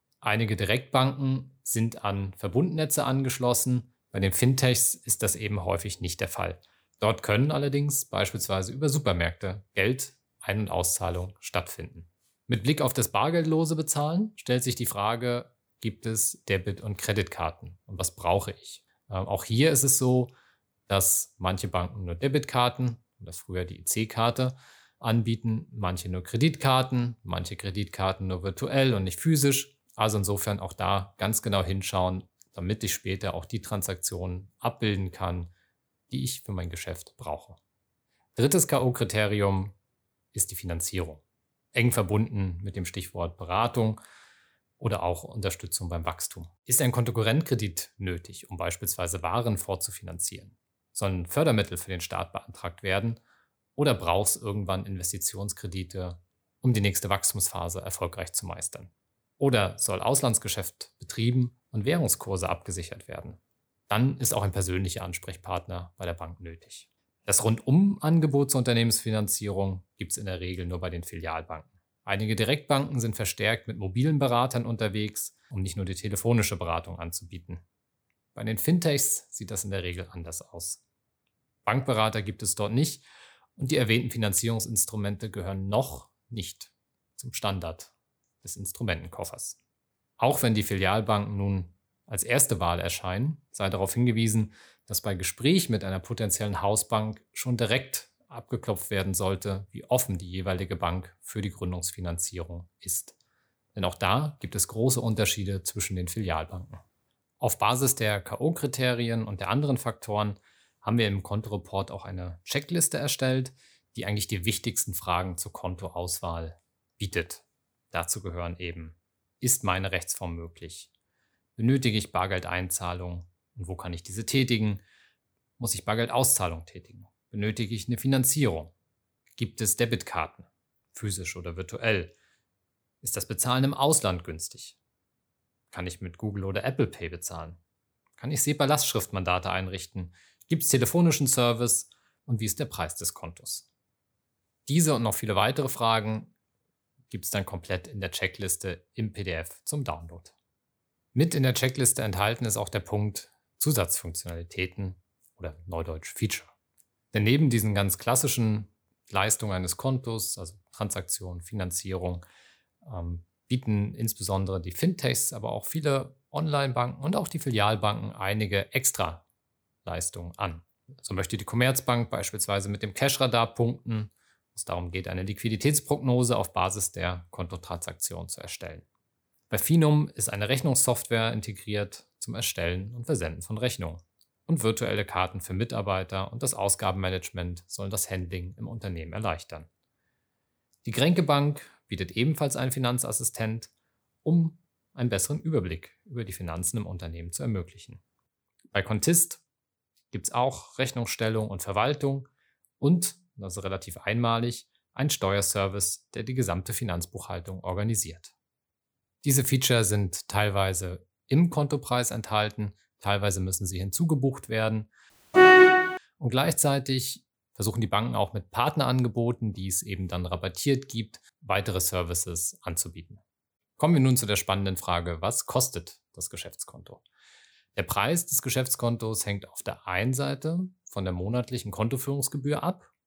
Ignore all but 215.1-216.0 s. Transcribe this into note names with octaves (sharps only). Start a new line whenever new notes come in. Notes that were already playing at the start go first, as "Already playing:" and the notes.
F#4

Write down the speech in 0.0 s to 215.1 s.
Einige Direktbanken sind an Verbundnetze angeschlossen. Bei den Fintechs ist das eben häufig nicht der Fall. Dort können allerdings beispielsweise über Supermärkte Geld, Ein- und Auszahlung stattfinden. Mit Blick auf das bargeldlose Bezahlen stellt sich die Frage, gibt es Debit- und Kreditkarten und was brauche ich? Ähm, auch hier ist es so, dass manche Banken nur Debitkarten, das früher die IC-Karte, anbieten, manche nur Kreditkarten, manche Kreditkarten nur virtuell und nicht physisch. Also insofern auch da ganz genau hinschauen, damit ich später auch die Transaktionen abbilden kann, die ich für mein Geschäft brauche. Drittes KO-Kriterium ist die Finanzierung. Eng verbunden mit dem Stichwort Beratung oder auch Unterstützung beim Wachstum. Ist ein Kontokorrentkredit nötig, um beispielsweise Waren vorzufinanzieren? Sollen Fördermittel für den Staat beantragt werden? Oder braucht es irgendwann Investitionskredite, um die nächste Wachstumsphase erfolgreich zu meistern? Oder soll Auslandsgeschäft betrieben und Währungskurse abgesichert werden? Dann ist auch ein persönlicher Ansprechpartner bei der Bank nötig. Das Rundum-Angebot zur Unternehmensfinanzierung gibt es in der Regel nur bei den Filialbanken. Einige Direktbanken sind verstärkt mit mobilen Beratern unterwegs, um nicht nur die telefonische Beratung anzubieten. Bei den Fintechs sieht das in der Regel anders aus. Bankberater gibt es dort nicht und die erwähnten Finanzierungsinstrumente gehören noch nicht zum Standard des Instrumentenkoffers. Auch wenn die Filialbanken nun als erste Wahl erscheinen, sei darauf hingewiesen, dass bei Gespräch mit einer potenziellen Hausbank schon direkt abgeklopft werden sollte, wie offen die jeweilige Bank für die Gründungsfinanzierung ist. Denn auch da gibt es große Unterschiede zwischen den Filialbanken. Auf Basis der KO-Kriterien und der anderen Faktoren haben wir im Kontoreport auch eine Checkliste erstellt, die eigentlich die wichtigsten Fragen zur Kontoauswahl bietet. Dazu gehören eben, ist meine Rechtsform möglich? Benötige ich Bargeldeinzahlung und wo kann ich diese tätigen? Muss ich Bargeldauszahlung tätigen? Benötige ich eine Finanzierung? Gibt es Debitkarten, physisch oder virtuell? Ist das Bezahlen im Ausland günstig? Kann ich mit Google oder Apple Pay bezahlen? Kann ich SEPA-Lastschriftmandate einrichten? Gibt es telefonischen Service? Und wie ist der Preis des Kontos? Diese und noch viele weitere Fragen gibt es dann komplett in der Checkliste im PDF zum Download. Mit in der Checkliste enthalten ist auch der Punkt Zusatzfunktionalitäten oder Neudeutsch Feature. Denn neben diesen ganz klassischen Leistungen eines Kontos, also Transaktion, Finanzierung, ähm, bieten insbesondere die Fintechs, aber auch viele Online-Banken und auch die Filialbanken einige extra Leistungen an. So möchte die Commerzbank beispielsweise mit dem Cash-Radar punkten, es darum geht, eine Liquiditätsprognose auf Basis der Kontotransaktion zu erstellen. Bei Finum ist eine Rechnungssoftware integriert zum Erstellen und Versenden von Rechnungen und virtuelle Karten für Mitarbeiter und das Ausgabenmanagement sollen das Handling im Unternehmen erleichtern. Die Grenke Bank bietet ebenfalls einen Finanzassistent, um einen besseren Überblick über die Finanzen im Unternehmen zu ermöglichen. Bei Contist gibt es auch Rechnungsstellung und Verwaltung und, das ist relativ einmalig, ein Steuerservice, der die gesamte Finanzbuchhaltung organisiert. Diese Feature sind teilweise im Kontopreis enthalten, Teilweise müssen sie hinzugebucht werden.